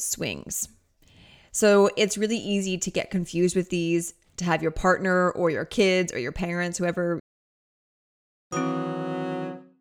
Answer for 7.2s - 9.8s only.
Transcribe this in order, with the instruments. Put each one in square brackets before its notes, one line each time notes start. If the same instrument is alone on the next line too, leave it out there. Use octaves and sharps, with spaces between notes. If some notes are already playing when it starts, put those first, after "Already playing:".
[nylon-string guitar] D#3 E3 [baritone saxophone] F#3 [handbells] C4 D#6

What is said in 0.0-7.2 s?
swings. So, it's really easy to get confused with these, to have your partner or your kids or your parents, whoever